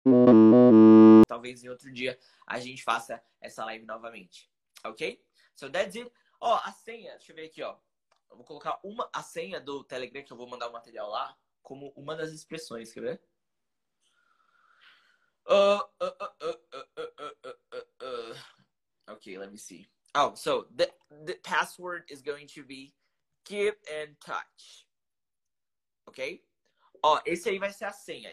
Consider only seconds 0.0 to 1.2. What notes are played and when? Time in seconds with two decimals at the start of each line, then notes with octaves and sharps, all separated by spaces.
0.05 C3
0.12 B2
0.27 B2
0.32 A2
0.52 B2
0.70 A2